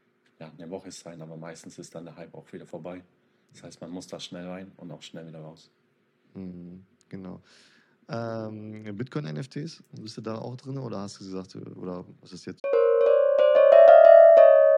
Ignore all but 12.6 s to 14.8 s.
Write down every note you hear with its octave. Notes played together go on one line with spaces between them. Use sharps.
C#5
A#4 C5
C#5
C5 D5
C5 D5
C#5 D#5
D5 E5
D#5 F5
D5 E5
C#5 D#5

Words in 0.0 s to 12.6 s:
ja, eine Woche sein, aber meistens ist dann der Hype auch wieder vorbei. Das heißt, man muss da schnell rein und auch schnell wieder raus. Mhm, genau. Ähm, Bitcoin-NFTs, bist du da auch drin oder hast du gesagt, oder was ist jetzt